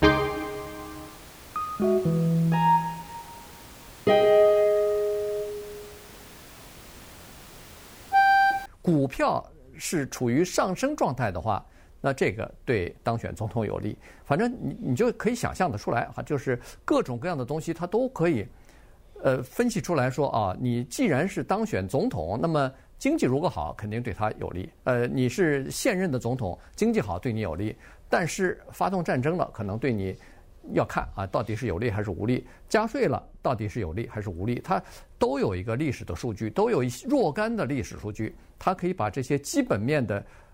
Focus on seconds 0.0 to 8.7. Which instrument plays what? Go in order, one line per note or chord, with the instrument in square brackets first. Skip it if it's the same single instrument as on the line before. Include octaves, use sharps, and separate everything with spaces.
[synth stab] C#2 D#4 G#4 G5 C6 D6
[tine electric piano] D#6
G#3 F#4 E5
E3
[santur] G#5 A#5
[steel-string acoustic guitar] G#4 D#5 G5
[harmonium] G5